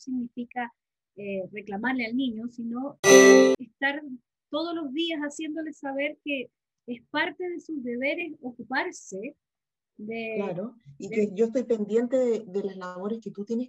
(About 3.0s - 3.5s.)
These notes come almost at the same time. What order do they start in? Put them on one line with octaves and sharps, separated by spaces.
G3 A3 C4